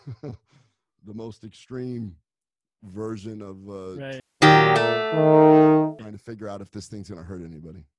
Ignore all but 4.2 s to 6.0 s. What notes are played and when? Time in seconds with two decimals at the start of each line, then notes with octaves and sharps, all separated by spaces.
4.42 A#2 D#3 F#3 G4
4.76 A3
5.13 D#3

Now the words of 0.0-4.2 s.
the most extreme version of uh right.